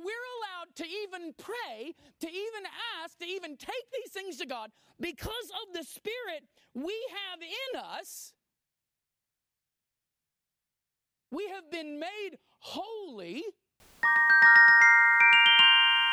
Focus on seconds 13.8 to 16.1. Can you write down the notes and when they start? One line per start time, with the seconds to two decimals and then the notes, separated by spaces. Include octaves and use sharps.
14.03 A#5 D6 G6 A#6
14.16 A#6
14.30 G6
14.42 A#5 D6 F6 A#6
14.56 A#6
14.68 A#6
14.81 A#5 F6 C7
15.20 A#5 G6 D7
15.33 F7
15.46 G7
15.59 C6 G6 F7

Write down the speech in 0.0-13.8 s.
allowed to even pray, to even ask, to even take these things to God because of the Spirit we have in us. We have been made holy,